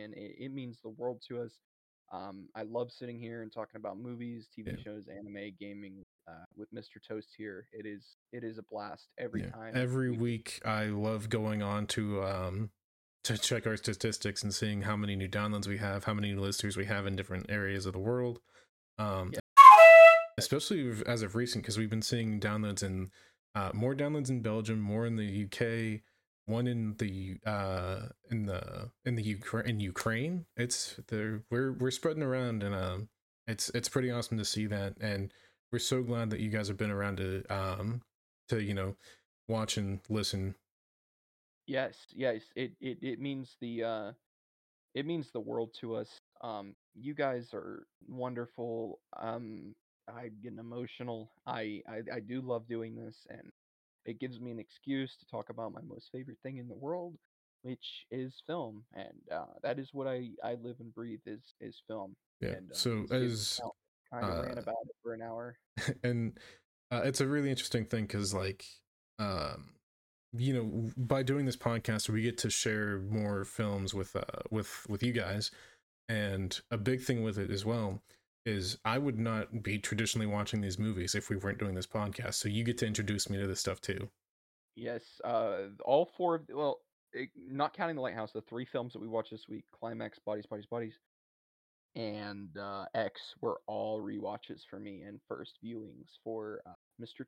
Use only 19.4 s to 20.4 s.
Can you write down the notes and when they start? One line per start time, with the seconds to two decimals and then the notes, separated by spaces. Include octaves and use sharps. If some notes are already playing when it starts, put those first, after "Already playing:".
19.57 C#6
19.64 C6
19.71 G#5
19.77 E5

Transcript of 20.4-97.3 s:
especially as of recent, because we've been seeing downloads in uh, more downloads in Belgium, more in the UK, one in the uh in the in the Ukraine in Ukraine. It's the we're we're spreading around and um it's it's pretty awesome to see that and we're so glad that you guys have been around to um to you know watch and listen Yes, yes. It it it means the uh it means the world to us. Um you guys are wonderful. Um I'm getting emotional. I, I I do love doing this and it gives me an excuse to talk about my most favorite thing in the world, which is film. And uh that is what I I live and breathe is is film. yeah And uh, so as kind of ran uh, about it for an hour. and uh, it's a really interesting thing because like um you know by doing this podcast we get to share more films with uh with with you guys and a big thing with it as well is i would not be traditionally watching these movies if we weren't doing this podcast so you get to introduce me to this stuff too Yes, uh, all four of well, not counting the Lighthouse, the three films that we watched this week, Climax, Bodies, Bodies, Bodies, and uh, X, were all rewatches for me and first viewings for uh, Mr.